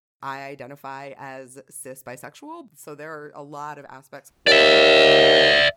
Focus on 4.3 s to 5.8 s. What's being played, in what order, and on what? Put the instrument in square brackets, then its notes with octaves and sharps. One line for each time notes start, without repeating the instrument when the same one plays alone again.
[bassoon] D#2 [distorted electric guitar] D5 E5